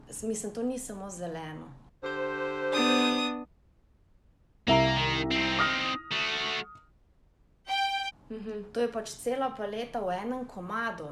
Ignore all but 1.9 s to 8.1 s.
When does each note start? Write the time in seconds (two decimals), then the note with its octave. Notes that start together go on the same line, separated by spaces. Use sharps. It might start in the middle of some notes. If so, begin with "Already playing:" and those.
2.04 D3 G4 C5
2.73 B3 D4 D#6
4.68 C2 A#3 E5 A#5
4.96 D#3
5.31 C4 D#4
5.59 D#6 F6 A#6
6.11 A3 F#4
7.68 G5